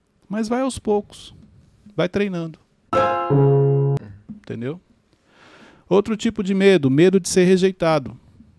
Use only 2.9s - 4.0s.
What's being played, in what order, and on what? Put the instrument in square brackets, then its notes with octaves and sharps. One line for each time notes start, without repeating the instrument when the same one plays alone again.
[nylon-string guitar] F4 C5 G#5 [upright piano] E6
[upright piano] C#3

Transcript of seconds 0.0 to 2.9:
Mas vai aos poucos. Vai treinando.